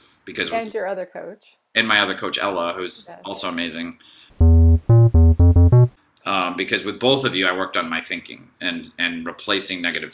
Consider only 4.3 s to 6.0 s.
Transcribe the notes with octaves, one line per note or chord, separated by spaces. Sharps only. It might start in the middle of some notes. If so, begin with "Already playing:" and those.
E2
A#2
E2
F2
F2
B2